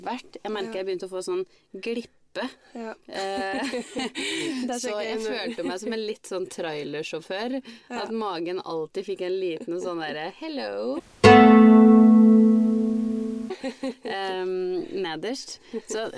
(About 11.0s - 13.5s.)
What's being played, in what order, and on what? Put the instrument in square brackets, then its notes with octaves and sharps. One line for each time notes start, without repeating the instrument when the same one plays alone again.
[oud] A3 B3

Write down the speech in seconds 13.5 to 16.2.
um, nederst. Så